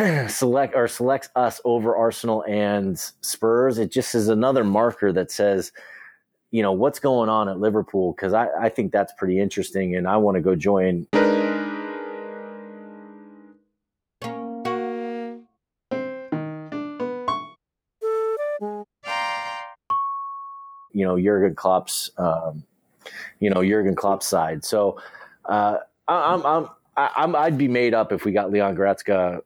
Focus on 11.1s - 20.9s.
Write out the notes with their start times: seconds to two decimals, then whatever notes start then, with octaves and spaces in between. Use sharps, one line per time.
11.13 G#3 D4 D#4 A#4 B4
14.22 A#3 C#4
14.65 A#3 F#4
15.91 C4
16.32 D#3
16.72 D4
17.00 B3
17.28 C#6
18.02 A4
18.38 D5
18.61 G#3
19.04 D5 F5 G5 A#5 C6
19.90 C#6